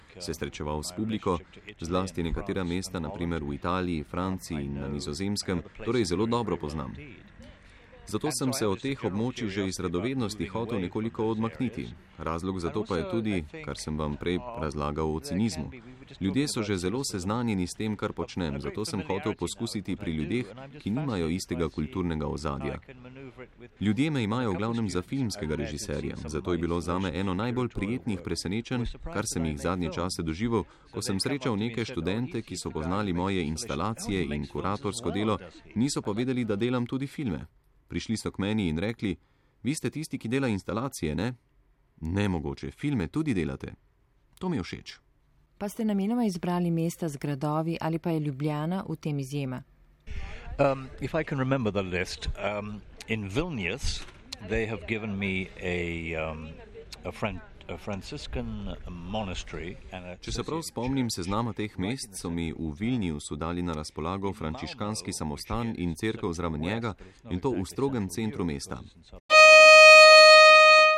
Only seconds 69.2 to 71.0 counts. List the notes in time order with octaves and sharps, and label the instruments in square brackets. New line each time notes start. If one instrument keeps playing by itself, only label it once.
[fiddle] D#5